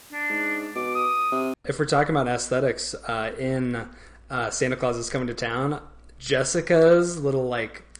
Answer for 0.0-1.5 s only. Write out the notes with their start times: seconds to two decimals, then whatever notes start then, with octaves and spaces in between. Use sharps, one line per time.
0.12 D4
0.30 G#2
0.76 B2 D6
0.95 D#6
1.32 C3